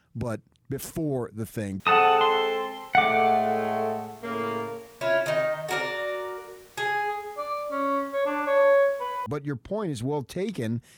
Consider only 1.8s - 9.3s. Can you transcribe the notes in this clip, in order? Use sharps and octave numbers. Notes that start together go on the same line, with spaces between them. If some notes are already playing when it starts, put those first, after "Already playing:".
G#3 C4 A4 F#5 A5 D#6
C6
A2 G#3 A3 F#5 D6
A2 C#3 A#3
C#4 E4 F4 C#5
D#3 D#4
F#4 A#4 D5
G#4
D5
C#4
C#5
D4
C#5
B4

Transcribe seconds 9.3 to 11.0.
But your point is well taken.